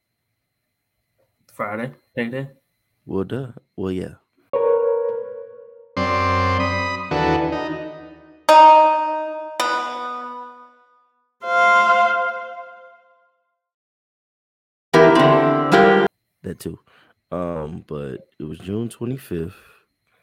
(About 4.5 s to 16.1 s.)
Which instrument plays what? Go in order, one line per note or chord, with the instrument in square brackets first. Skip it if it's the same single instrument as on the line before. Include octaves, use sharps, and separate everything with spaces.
[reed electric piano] A#4 B4 C#5
[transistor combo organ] F#2 C4 D5 C6
B5 D#6
D#2 E3 D4 F#4 A4 B4
D#4
[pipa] D#4
B3
[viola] C5 F5
[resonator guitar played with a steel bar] E3 B3 E4 G4 A#4
D3 C4
G3 G#3 F4 G4 A#4